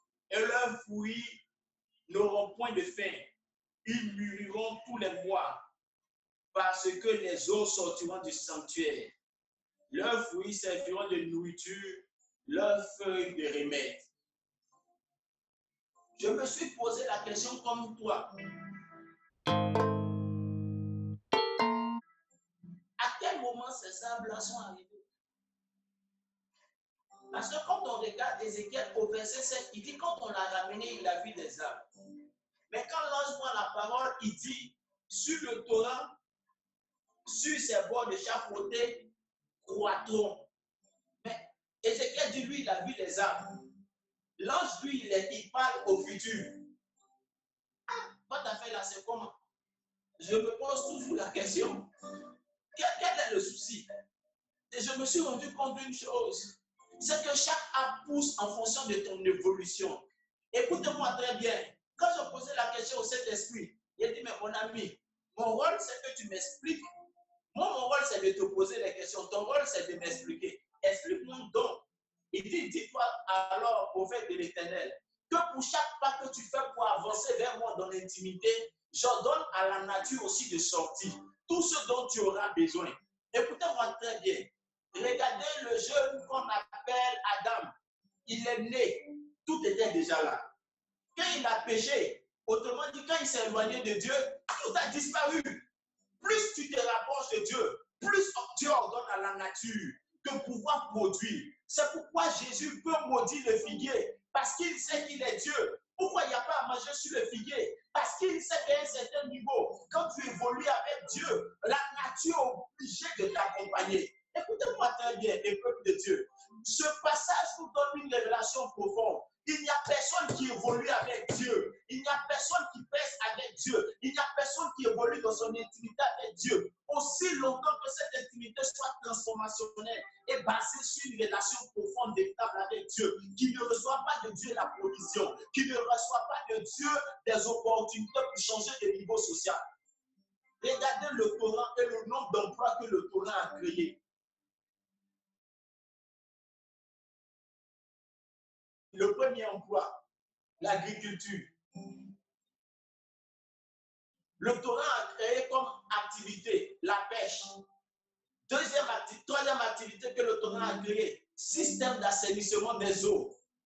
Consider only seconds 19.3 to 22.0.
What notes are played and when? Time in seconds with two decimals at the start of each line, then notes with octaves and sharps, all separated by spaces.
19.47 G#2 D#3 F3 C4
19.75 A3 C4
21.33 G4 A4 A#4
21.59 A3 A#3 A#5 C6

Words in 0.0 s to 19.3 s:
et leurs fruits n'auront point de fin. Ils mûriront tous les mois parce que les eaux sortiront du sanctuaire. Leurs fruits serviront de nourriture, leurs feuilles de remède. Je me suis posé la question comme toi.